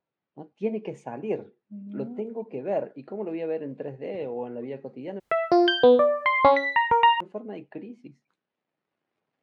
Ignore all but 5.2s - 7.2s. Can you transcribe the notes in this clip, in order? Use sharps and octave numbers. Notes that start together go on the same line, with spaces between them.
E5
F4
G6
B3
D5
C6
C#4
B6
A#5
A#4
A#5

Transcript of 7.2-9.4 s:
En forma de crisis,